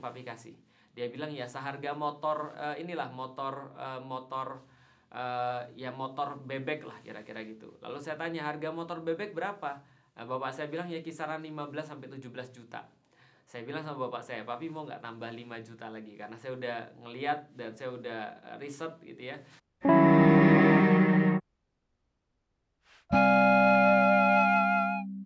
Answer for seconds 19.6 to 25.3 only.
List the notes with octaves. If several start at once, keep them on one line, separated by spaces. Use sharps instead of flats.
D#3 F#3 G3 C#4 E4
G3 C4 D5 F5 G#5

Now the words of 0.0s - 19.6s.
papi kasih? Dia bilang ya seharga motor uh, inilah motor uh, motor uh, ya motor bebek lah kira-kira gitu. Lalu saya tanya harga motor bebek berapa? Uh, bapak saya bilang ya kisaran 15 sampai 17 juta saya bilang sama bapak saya, papi mau nggak tambah 5 juta lagi? Karena saya udah ngeliat dan saya udah eh, riset gitu ya.